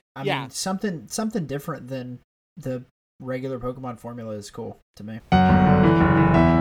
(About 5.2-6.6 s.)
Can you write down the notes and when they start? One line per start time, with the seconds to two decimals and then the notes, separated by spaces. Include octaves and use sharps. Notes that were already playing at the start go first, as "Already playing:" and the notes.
5.32 F#2 F#5
5.49 G1
5.66 D3
5.83 E3
6.01 F#1
6.17 E3
6.34 E2 E5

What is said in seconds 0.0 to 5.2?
I Yeah. mean, something something different than the regular Pokemon formula is cool to me.